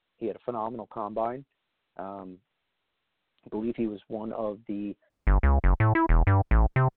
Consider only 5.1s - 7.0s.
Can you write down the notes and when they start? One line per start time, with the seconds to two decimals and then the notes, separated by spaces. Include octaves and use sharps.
5.27 G1
5.43 C#2
5.64 F#1
5.80 A2
5.95 E4
6.09 E1
6.27 G2
6.51 A1
6.76 C3